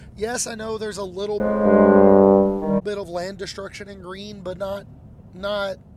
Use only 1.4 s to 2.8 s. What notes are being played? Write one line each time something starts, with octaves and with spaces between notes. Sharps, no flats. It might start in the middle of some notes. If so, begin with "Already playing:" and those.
Already playing: F2 C#3 F3 G#3
G2
D#3 G3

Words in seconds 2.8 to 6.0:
bit of land destruction in green, but not not